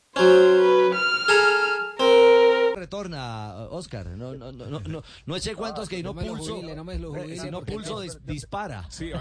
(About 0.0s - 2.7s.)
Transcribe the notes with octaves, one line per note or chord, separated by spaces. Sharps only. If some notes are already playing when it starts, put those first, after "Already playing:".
F#3 C#4 C5
B4
F6
G#4 A4 A#5
C4 A#4